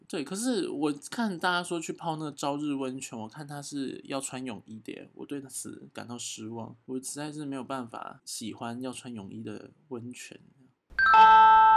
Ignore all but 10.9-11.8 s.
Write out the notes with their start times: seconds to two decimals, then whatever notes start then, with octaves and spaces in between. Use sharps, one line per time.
10.99 G6
11.06 E6
11.14 A5